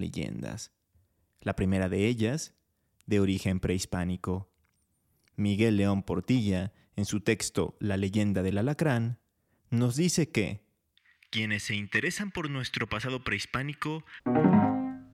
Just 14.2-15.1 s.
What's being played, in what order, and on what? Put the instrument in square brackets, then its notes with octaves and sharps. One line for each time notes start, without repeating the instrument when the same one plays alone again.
[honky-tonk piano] B2
D#3
F#3
G#2
C4